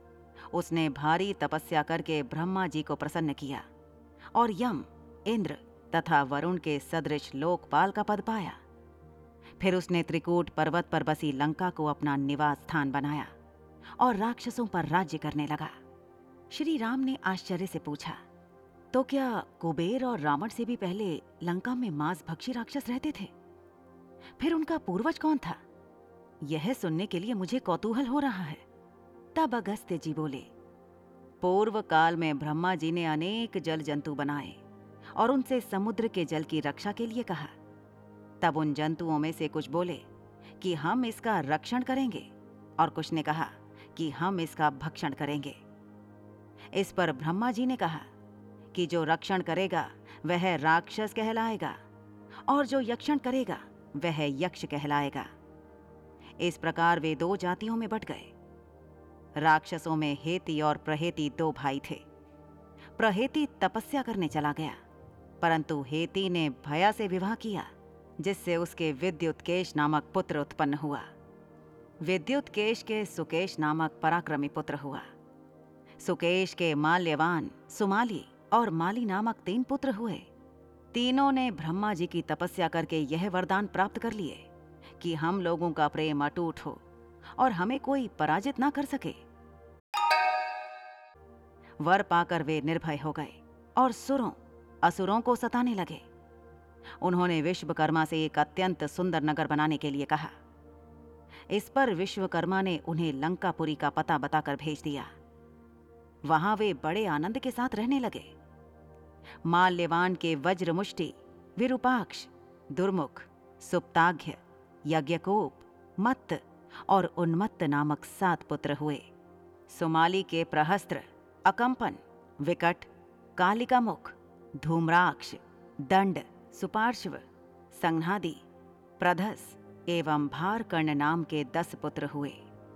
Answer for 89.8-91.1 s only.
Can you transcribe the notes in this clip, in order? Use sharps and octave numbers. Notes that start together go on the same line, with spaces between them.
G#5 A#5 D#6
D#5 F#5 G6 G#6 D#7 E7